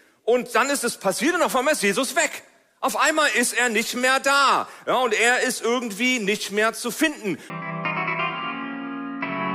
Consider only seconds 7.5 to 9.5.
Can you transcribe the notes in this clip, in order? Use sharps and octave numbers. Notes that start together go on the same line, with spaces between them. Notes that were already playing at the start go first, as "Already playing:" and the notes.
Already playing: E3 G3 C4
E4
D#4 F4
E4 F#4
E4 F#4
F4 G4
F3 A#3 C#4
C#3 F#3 A3 C#4 E4 F#4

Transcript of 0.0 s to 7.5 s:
und dann ist es passiert und auf einmal ist Jesus weg. Auf einmal ist er nicht mehr da. Ja, und er ist irgendwie nicht mehr zu finden.